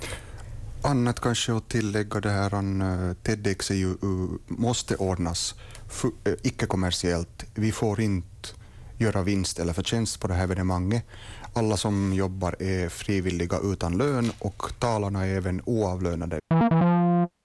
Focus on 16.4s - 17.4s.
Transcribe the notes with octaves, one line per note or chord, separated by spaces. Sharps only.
E3
A#3
E3
F3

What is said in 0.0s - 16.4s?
Annat kanske att tillägga det här att TEDx är ju, måste ordnas icke-kommersiellt. Vi får inte göra vinst eller förtjänst på det här evenemanget. Alla som jobbar är frivilliga utan lön och talarna är även oavlönade.